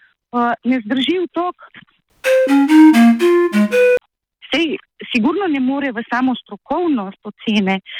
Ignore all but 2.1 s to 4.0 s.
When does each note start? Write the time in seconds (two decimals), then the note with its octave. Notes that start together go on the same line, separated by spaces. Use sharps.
2.25 C5
2.48 C#4
2.68 D#4
2.94 A#3
3.20 F4
3.53 G#3
3.71 B4